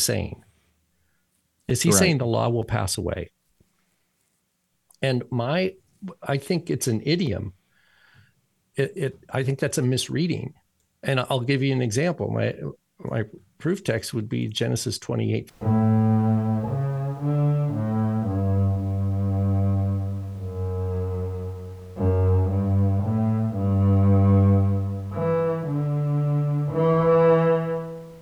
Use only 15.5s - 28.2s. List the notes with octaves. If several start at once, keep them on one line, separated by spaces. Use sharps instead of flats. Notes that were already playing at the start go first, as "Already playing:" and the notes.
A2
C#3
D3
A2
G2
G2
F#2
F#2
G2
A2
G2
E3
D3
E3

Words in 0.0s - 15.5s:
saying? Is he saying the law will pass away? And my, I think it's an idiom. It, it, I think that's a misreading. And I'll give you an example. My, my proof text would be Genesis 28